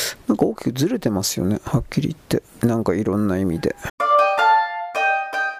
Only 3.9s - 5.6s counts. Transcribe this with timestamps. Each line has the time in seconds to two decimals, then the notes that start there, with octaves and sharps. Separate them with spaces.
4.00 D5 F5
4.19 D#5 G5
4.38 F5 A5
4.95 D#5 G5
5.33 D#5 G5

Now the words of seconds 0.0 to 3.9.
なんか大きくずれてますよね。はっきり言って。なんかいろんな意味で。